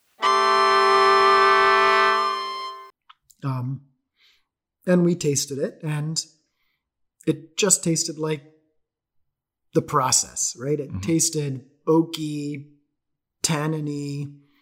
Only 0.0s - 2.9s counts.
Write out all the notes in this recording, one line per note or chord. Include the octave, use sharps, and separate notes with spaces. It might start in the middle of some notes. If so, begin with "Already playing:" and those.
A3 G4 C6 D6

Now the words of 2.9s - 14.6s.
Um, and we tasted it, and it just tasted like the process, right? It mm-hmm. tasted oaky, tanniny.